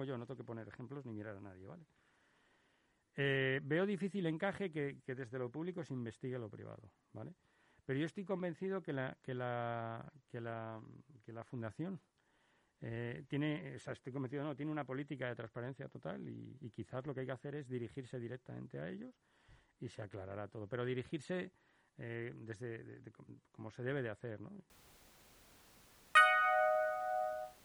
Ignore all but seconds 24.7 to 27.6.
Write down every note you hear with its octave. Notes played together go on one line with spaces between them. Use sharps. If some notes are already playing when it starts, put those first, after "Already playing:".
D#5 F#5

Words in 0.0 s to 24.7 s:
yo, no tengo que poner ejemplos ni mirar a nadie, ¿vale? Eh, veo difícil encaje que, desde lo público se investigue lo privado, ¿vale? Pero yo estoy convencido que la, que la, fundación eh, tiene, o sea, estoy convencido, no, tiene una política de transparencia total y, quizás lo que hay que hacer es dirigirse directamente a ellos y se aclarará todo. Pero dirigirse eh, desde como se debe de hacer, ¿no?